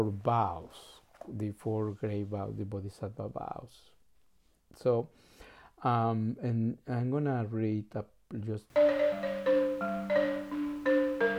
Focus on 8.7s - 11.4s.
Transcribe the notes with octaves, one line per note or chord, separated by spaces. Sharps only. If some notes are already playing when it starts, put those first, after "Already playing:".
D4 D5
C#5
D5
G3
C#5
D4 C5
G3
D5
D4 C#5
D4
D4 C5
G3 A#4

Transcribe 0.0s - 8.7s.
vows, the four great vows, the Bodhisattva vows. So Um, and I'm gonna read up just